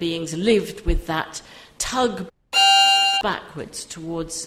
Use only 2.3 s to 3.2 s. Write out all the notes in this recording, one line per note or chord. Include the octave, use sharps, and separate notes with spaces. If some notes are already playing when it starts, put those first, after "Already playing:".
G5 F6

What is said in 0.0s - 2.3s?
beings, lived with that tug